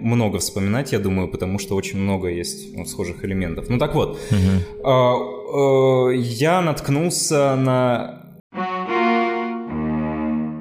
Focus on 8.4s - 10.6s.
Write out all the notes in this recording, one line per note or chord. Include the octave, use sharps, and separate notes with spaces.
F#3 F#4
A#3 F4 F#4 A#4
D#2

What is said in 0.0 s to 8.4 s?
много вспоминать, я думаю, потому что очень много есть ну, схожих элементов. Ну так вот, угу. э, э, я наткнулся на